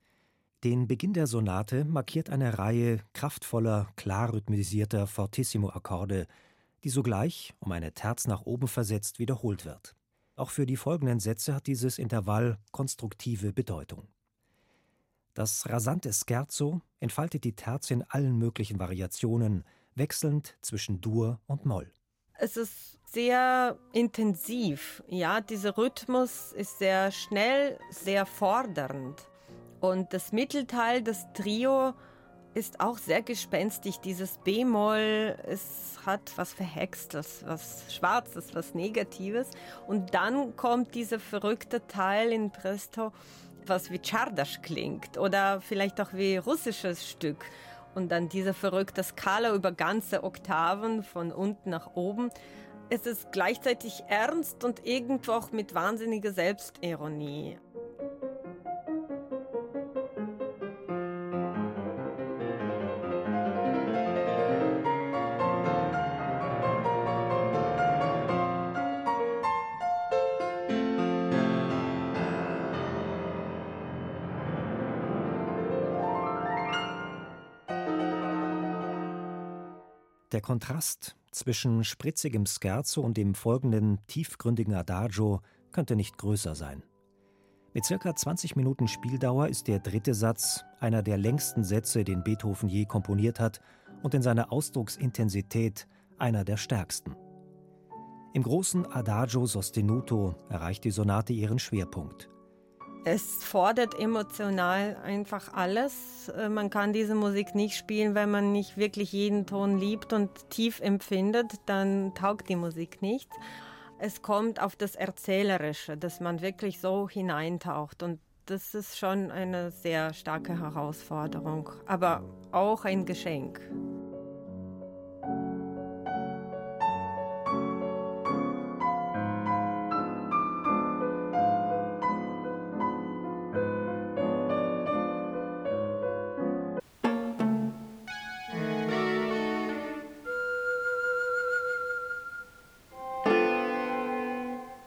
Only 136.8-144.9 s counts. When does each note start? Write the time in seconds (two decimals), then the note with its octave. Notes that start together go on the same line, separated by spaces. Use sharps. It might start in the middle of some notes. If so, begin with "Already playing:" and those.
137.04 A#3 C#5 A5
137.39 C#2 A3
138.07 F#5 G#5
138.50 D#3 E3 A3
138.88 F#4 A#4 D5 E5
139.31 D#4 F#4 A4
139.69 D4
140.26 B4 F6
142.95 C5 G5
143.26 B3 D4 F4 A4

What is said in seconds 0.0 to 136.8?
Den Beginn der Sonate markiert eine Reihe kraftvoller, klar rhythmisierter Fortissimo-Akkorde, die sogleich, um eine Terz nach oben versetzt, wiederholt wird. Auch für die folgenden Sätze hat dieses Intervall konstruktive Bedeutung. Das rasante Scherzo entfaltet die Terz in allen möglichen Variationen, wechselnd zwischen Dur und Moll. Es ist sehr intensiv. Ja, dieser Rhythmus ist sehr schnell, sehr fordernd. Und das Mittelteil, das Trio, ist auch sehr gespenstig. Dieses B-Moll, es hat was Verhextes, was Schwarzes, was Negatives. Und dann kommt dieser verrückte Teil in Presto, was wie Czardasch klingt oder vielleicht auch wie russisches Stück. Und dann diese verrückte Skala über ganze Oktaven von unten nach oben. Es ist gleichzeitig ernst und irgendwo auch mit wahnsinniger Selbstironie. Der Kontrast zwischen spritzigem Scherzo und dem folgenden tiefgründigen Adagio könnte nicht größer sein. Mit circa 20 Minuten Spieldauer ist der dritte Satz einer der längsten Sätze, den Beethoven je komponiert hat und in seiner Ausdrucksintensität einer der stärksten. Im großen Adagio sostenuto erreicht die Sonate ihren Schwerpunkt. Es fordert emotional einfach alles. Äh, man kann diese Musik nicht spielen, wenn man nicht wirklich jeden Ton liebt und tief empfindet, dann taugt die Musik nicht. Es kommt auf das Erzählerische, dass man wirklich so hineintaucht und das ist schon eine sehr starke Herausforderung, aber auch ein Geschenk.